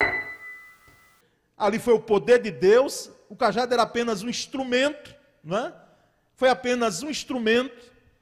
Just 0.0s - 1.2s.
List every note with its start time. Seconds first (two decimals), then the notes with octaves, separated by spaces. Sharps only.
0.01 B6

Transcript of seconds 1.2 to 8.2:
Ali foi o poder de Deus, o cajado era apenas um instrumento, não é? Foi apenas um instrumento.